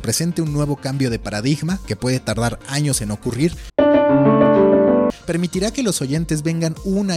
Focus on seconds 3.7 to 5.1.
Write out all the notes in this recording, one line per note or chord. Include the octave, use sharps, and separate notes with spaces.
D4
D4
C#3
A3
D4
G3
D4
B3